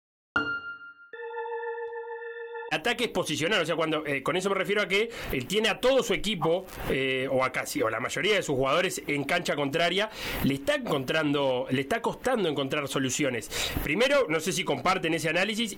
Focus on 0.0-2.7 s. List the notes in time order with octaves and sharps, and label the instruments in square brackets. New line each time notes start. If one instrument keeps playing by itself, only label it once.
[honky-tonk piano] F6
[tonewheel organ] A#4 A5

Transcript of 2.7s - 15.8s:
ataque es posicional, o sea, cuando eh, con eso me refiero a que él tiene a todo su equipo, eh, o a casi, o la mayoría de sus jugadores en cancha contraria, le está encontrando, le está costando encontrar soluciones. Primero, no sé si comparten ese análisis,